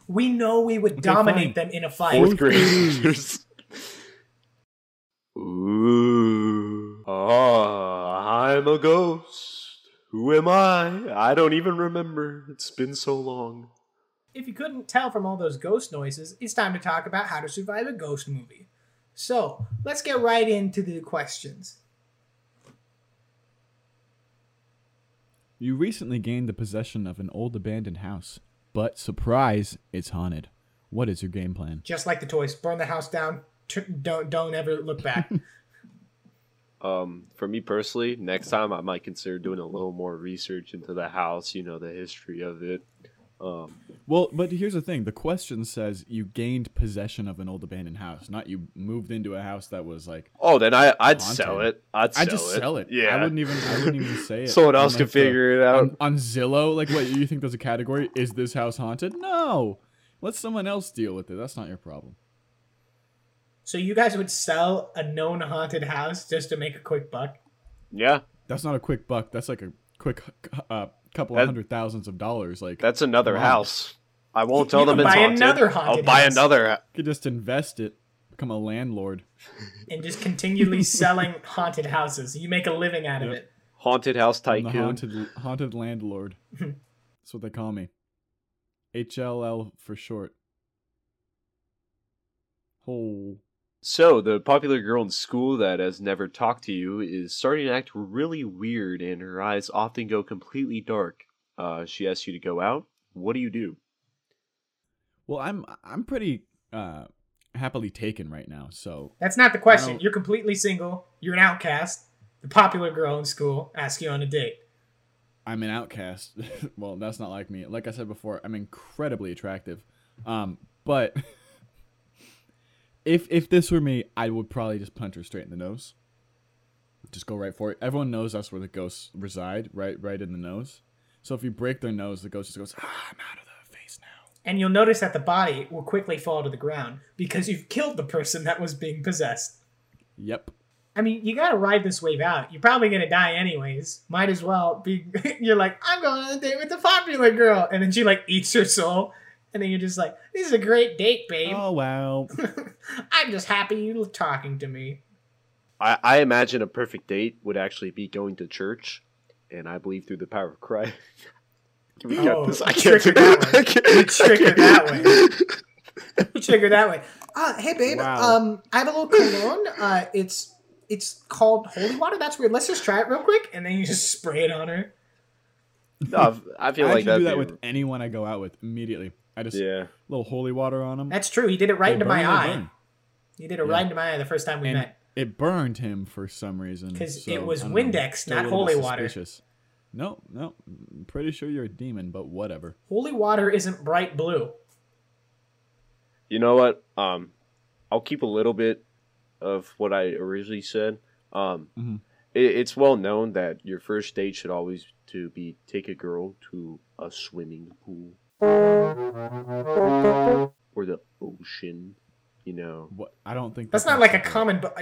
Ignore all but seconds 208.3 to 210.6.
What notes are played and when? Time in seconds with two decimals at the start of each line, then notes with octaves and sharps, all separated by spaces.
208.42 D#3 G#3
208.58 E3
208.76 D#3
208.93 B2
209.11 A#2
209.28 B2
209.45 B2
209.63 D#3
209.76 G#3
209.80 C#3 G3
210.04 G#3
210.26 B3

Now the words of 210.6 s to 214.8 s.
or the ocean. You know, What I don't think That's not like a possible. common book.